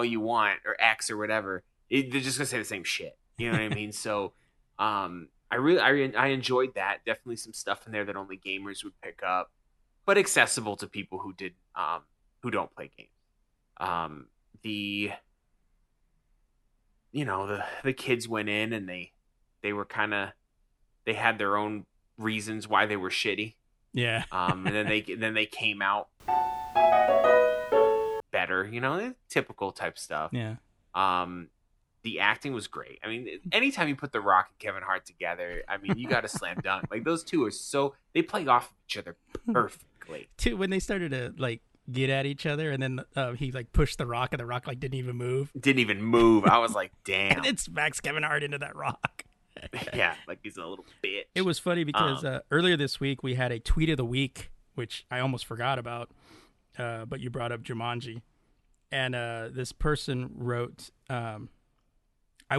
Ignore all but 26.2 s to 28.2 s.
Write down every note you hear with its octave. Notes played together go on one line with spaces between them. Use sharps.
F#5 A5
E5 G#5
D#5 F#5
C#5 E5
B4 D#5
A4 C#5